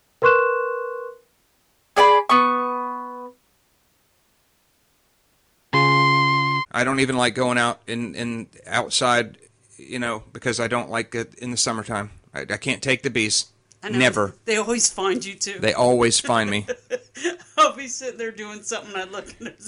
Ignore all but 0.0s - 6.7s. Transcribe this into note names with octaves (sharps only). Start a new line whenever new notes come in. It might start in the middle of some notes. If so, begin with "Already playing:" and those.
A#4 B4 C6 C#6 F#6 E7
G#4 D5 G#5 B5
B3 C#6
C#3 F4 G#4 C6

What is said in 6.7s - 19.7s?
I don't even like going out in in outside. You know, because I don't like it in the summertime. I, I can't take the bees. I Never. They always find you too. They always find me. I'll be sitting there doing something. I look and there's